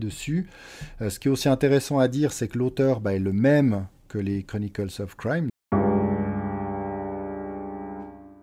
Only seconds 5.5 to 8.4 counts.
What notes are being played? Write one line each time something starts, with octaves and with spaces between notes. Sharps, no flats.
C#2 G2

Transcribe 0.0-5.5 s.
dessus. ce qui est aussi intéressant à dire, c'est que l'auteur bah, est le même les Chronicles of Crime.